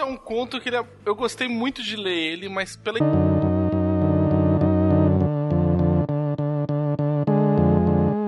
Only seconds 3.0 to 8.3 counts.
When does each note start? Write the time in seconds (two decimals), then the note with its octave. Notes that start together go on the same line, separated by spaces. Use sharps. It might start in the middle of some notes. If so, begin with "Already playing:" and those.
Already playing: D3 D#4
3.13 F#2
3.42 F#2
3.72 F#2
4.02 D3
4.31 F#2
4.61 F#2 D#4
4.91 D3
5.21 D3
5.51 F2
5.79 D3
6.09 D3
6.38 D3
6.69 D3
6.99 D3
7.27 D3 G#3
7.58 F2
7.87 D3